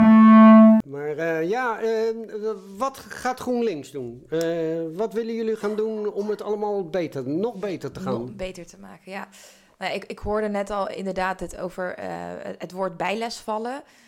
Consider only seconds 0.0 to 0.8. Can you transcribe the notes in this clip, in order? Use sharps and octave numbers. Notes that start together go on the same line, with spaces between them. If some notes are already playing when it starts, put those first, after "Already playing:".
Already playing: A3